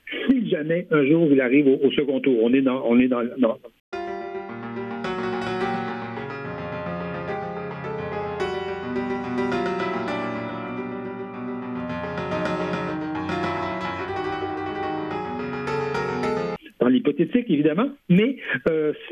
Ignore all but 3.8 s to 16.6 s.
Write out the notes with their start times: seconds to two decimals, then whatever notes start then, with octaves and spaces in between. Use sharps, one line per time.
3.93 G3 F4
4.07 G3
4.21 G3
4.35 G3
4.49 A#2
4.63 A#2
4.76 G3
4.91 A#2
5.04 F#3 F#4
5.18 A#2 F#4
5.33 A#2
5.42 F#4
5.47 F#3
5.61 A#2 G4
5.74 F#3
5.88 A#2
6.02 A#2
6.16 C#3
6.30 C#3
6.45 F2
6.58 F2
6.72 F2
6.86 F3
7.00 C#3
7.14 F3
7.28 G#3 G4
7.42 F3
7.56 C#3
7.71 C#3
7.84 G#3 A4
7.98 F2
8.12 G#3 G#4
8.26 F2
8.40 G3 F#4
8.54 G3
8.68 G3
8.83 B2
8.96 G3
9.10 G3
9.24 B2
9.38 G3
9.52 F#3 F4
9.66 F#3
9.79 F#3 E4
9.93 A#2
10.08 A#2 D4
10.22 A#2
10.35 A#2
10.49 F#3
10.64 B2
10.77 G3
10.91 G3
11.05 G3
11.19 G3
11.34 B2
11.48 G3
11.62 B2
11.75 F2
11.90 F2
12.03 C#3
12.18 F#3
12.31 F2 D#4
12.45 F#3
12.60 C#3
12.73 F#3
12.87 D#3
13.01 D#3
13.15 F#2
13.29 F#3 F4
13.43 F#3 E4
13.57 F#2
13.62 E4
13.71 F#2
13.81 E4
13.85 F#2
13.99 G2 F#4
14.08 G4
14.13 D#3 F#4
14.24 G2 G4
14.32 F#4
14.41 D#3 G4
14.50 F#4
14.55 D#3 G4
14.66 G#3 F#4
14.75 G4
14.83 D#3 F#4
14.97 G2
15.11 F#3 G#4
15.24 E2
15.39 C#3
15.53 C#3
15.67 C#3 A4
15.81 C#3
15.94 F#3 A#4
16.08 E2
16.23 G#3 A4
16.37 F3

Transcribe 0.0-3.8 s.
si jamais un jour il arrive au, second tour. On est dans, on est dans, dans,